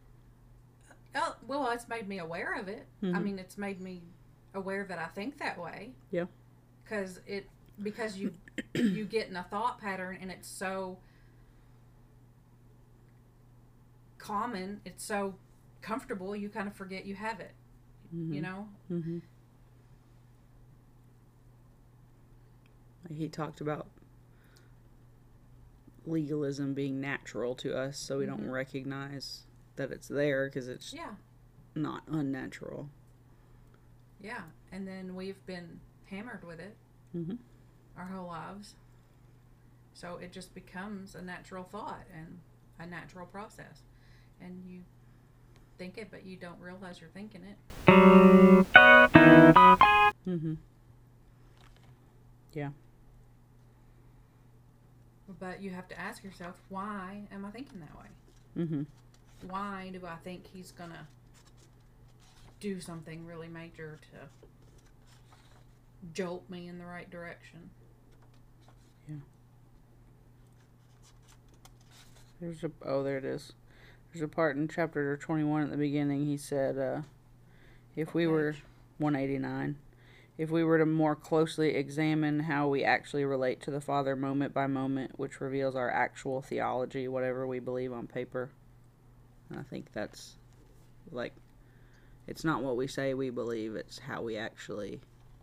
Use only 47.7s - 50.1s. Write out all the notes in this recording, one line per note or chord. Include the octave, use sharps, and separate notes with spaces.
F#3 G3
B3 C#5 D#5 F#5
D#3 E3 B3 D#4 E4
F#3 B5 D#6
G#4 G#5 C6